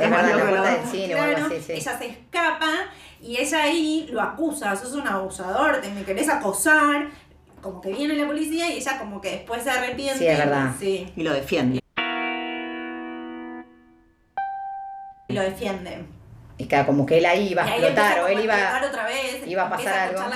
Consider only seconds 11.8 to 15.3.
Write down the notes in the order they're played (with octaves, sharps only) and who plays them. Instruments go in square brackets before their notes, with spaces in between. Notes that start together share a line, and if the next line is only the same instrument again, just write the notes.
[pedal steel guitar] B3 E4 F#4 A#4 F5
[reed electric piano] G5